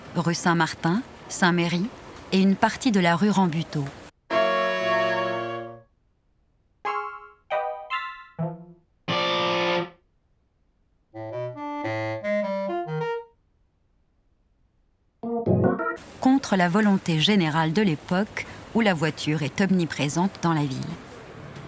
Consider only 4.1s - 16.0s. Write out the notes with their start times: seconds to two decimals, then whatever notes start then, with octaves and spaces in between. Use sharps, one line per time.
4.31 F#3 A#3 E4 C#5
4.80 A#2
6.85 G#4 G#5 C6 C#6 E6 F6
7.50 G4 B4 D#5 F#5 G5
7.90 C6 E6 F6 A6 B6
8.39 E3 F3
9.09 F3 D5
11.15 A2
11.31 B2
11.55 D4
11.84 A2
12.23 G#3
12.43 G3
12.68 F4
12.87 D#3
13.00 A#4
15.23 A#3
15.46 G2 B2 E3 F#3 G#3
15.64 F#3 A#3 C4 F#4
15.79 E4 A#4